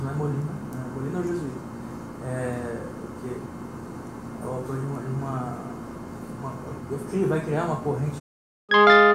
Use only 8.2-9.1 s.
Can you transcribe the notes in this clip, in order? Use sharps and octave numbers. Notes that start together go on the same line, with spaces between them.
G#3 G#4 C6 G#6
F5 A6